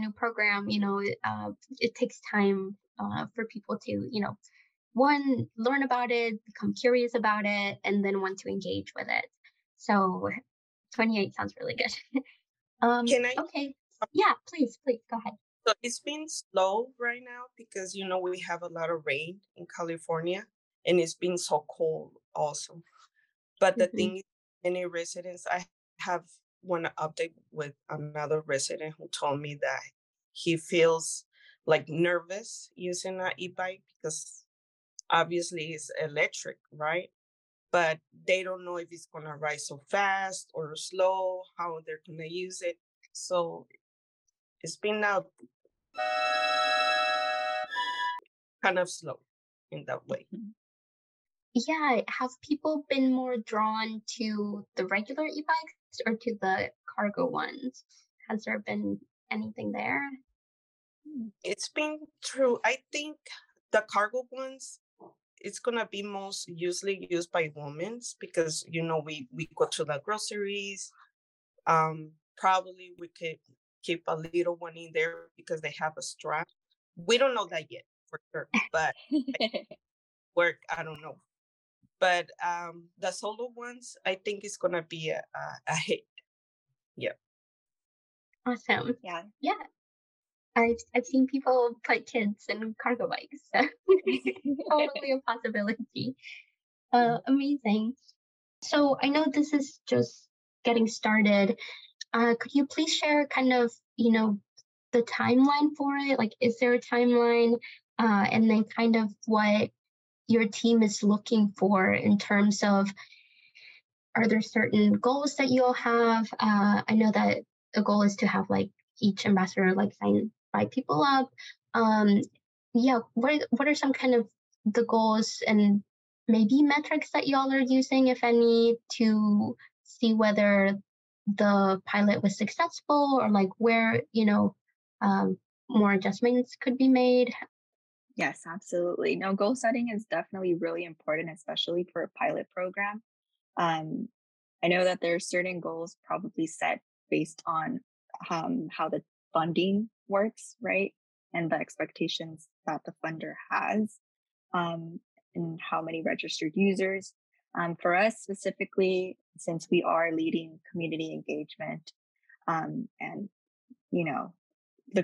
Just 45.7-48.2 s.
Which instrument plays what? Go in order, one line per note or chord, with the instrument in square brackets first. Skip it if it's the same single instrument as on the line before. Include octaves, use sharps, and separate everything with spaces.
[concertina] D#5 F#5 [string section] E6 G#6
[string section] B5 G#6 A6